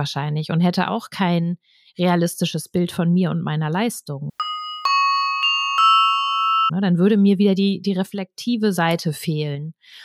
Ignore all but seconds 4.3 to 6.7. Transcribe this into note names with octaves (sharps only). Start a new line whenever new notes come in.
D#6
C#6
F7
E6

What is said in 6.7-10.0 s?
Ne? Dann würde mir wieder die, die reflektive Seite fehlen.